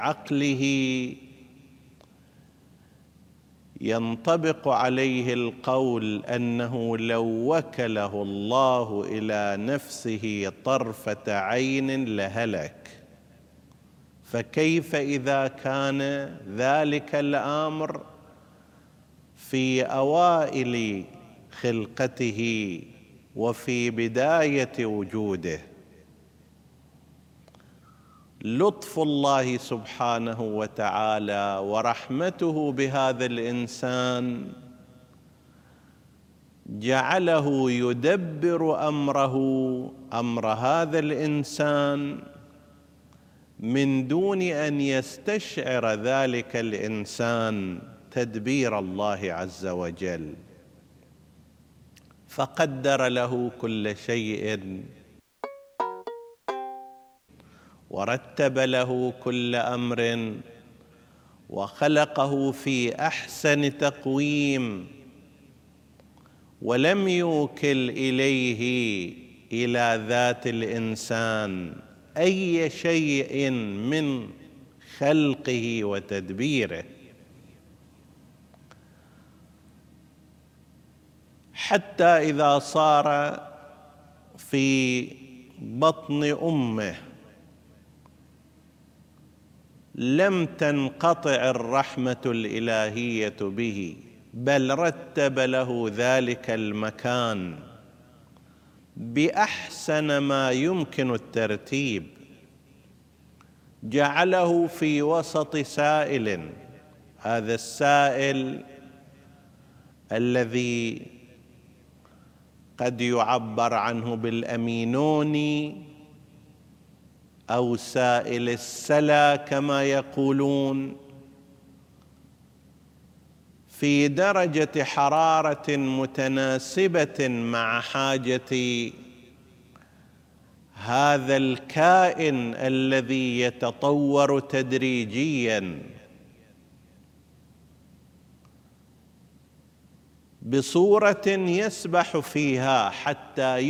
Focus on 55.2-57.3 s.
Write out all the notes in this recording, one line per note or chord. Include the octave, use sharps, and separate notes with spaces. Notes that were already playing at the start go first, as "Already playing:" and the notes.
C#5
F#3 A#4 B5
A#4
C4 G4 C5